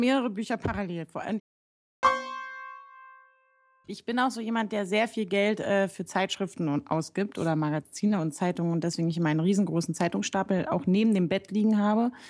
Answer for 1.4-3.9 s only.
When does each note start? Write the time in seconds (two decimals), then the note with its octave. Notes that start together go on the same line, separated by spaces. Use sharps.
2.03 C5 C6 C#6